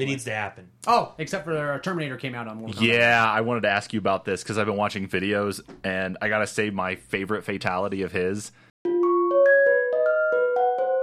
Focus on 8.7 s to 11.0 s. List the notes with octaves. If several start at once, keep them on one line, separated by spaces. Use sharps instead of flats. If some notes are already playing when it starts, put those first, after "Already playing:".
F4
C#6
C#5
G#6
B4
D#5
F6
B4
F#5
C5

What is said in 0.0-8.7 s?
It playing. needs to happen. Oh, except for uh, Terminator came out on Mortal Kombat. Yeah, I wanted to ask you about this because I've been watching videos, and I gotta say, my favorite fatality of his